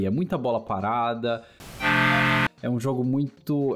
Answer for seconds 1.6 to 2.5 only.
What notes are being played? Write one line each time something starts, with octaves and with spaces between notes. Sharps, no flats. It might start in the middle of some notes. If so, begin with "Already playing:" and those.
C3 F3 A3 D4 G5
F5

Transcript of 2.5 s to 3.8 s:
é um jogo muito.